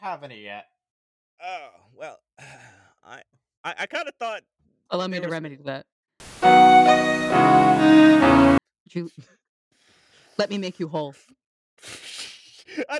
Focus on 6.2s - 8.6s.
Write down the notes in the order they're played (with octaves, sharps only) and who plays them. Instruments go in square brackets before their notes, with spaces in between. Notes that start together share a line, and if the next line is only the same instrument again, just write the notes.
[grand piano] D#3 F#3 B3 F#4 [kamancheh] F#5
[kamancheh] D#5
[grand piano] C#3 E3 G#3 D#4 [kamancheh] F#4
[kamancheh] D#4
[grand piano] E2 C#3 E3 [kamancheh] C#4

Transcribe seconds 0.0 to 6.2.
have any yet. Oh well, I I, I kind of thought Allow me to was- remedy that.